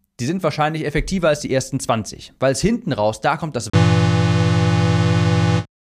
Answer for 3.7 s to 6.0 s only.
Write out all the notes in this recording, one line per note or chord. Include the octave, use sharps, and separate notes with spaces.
G2 A#2 E3